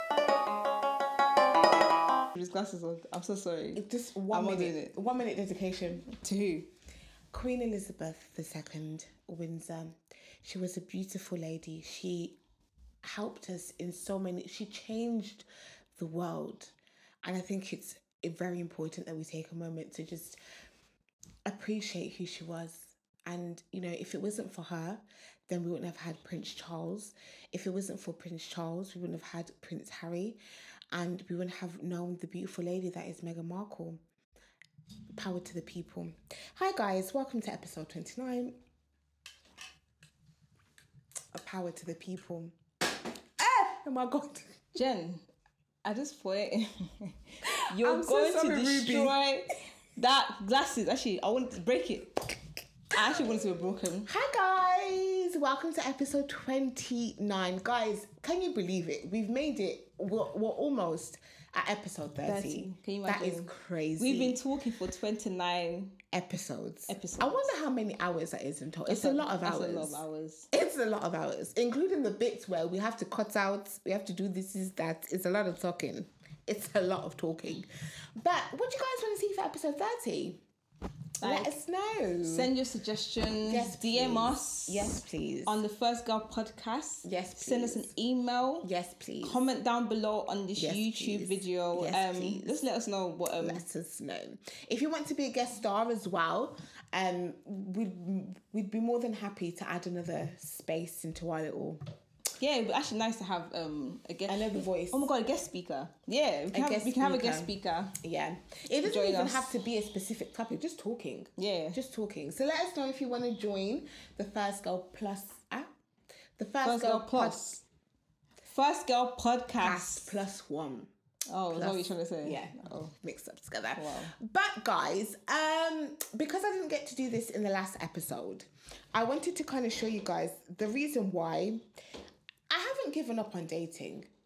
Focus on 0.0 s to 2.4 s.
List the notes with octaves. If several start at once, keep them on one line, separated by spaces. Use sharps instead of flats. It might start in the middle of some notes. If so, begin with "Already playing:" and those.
Already playing: E5
D4
D5
C#4 D#5
G#3
C#4
C#4
C#4
C#4
C4 D5
E3
D#5
E3 E5
D#5
E3
C4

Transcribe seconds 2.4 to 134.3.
with these glasses on. I'm so sorry. just one I'm minute. One minute dedication. To who? Queen Elizabeth II, Windsor. She was a beautiful lady. She helped us in so many. She changed the world, and I think it's very important that we take a moment to just appreciate who she was. And you know, if it wasn't for her, then we wouldn't have had Prince Charles. If it wasn't for Prince Charles, we wouldn't have had Prince Harry, and we wouldn't have known the beautiful lady that is Meghan Markle. Power to the people. Hi guys, welcome to episode 29. A power to the people. Ah! Oh my god. Gen, at this point, you're I'm so going sorry, to Ruby. That glasses. Actually, I want to break it. I actually want to be broken. Hi guys, welcome to episode 29. Guys, can you believe it? We've made it. We're, we're almost at episode 30. 30. Can you imagine? That is crazy. We've been talking for 29 episodes. Episodes. I wonder how many hours that is in total. It's a lot of hours. a lot of hours. It's a lot of hours, including the bits where we have to cut out, we have to do this, is that. It's a lot of talking. It's a lot of talking. But what do you guys want to see for episode 30? Let us know. Send your suggestions. Yes, DM please. us. Yes, please. On the First Girl podcast. Yes, please. Send us an email. yes, please. Comment down below on this Yes, YouTube please. video. Yes, um, please. just let us know what um, let us know. If you want to be a guest star as well, um, we'd we'd be more than happy to add another space into our little yeah, it'd be actually nice to have um a guest. another voice. Oh my god, a guest speaker. Yeah, we can, have, we can have a guest speaker. Yeah, it doesn't Join even us. have to be a specific topic. Just talking. Yeah. just talking. So let us know if you want to join the First Girl Plus app, the First, First Girl Plus. First Girl Podcast. Plus One. Oh, is that what you're Plus- trying to say? Yeah, Oh. mixed up together. Wow. But guys, um, because I didn't get to do this in the last episode, I wanted to kind of show you guys the reason why I haven't given up on dating,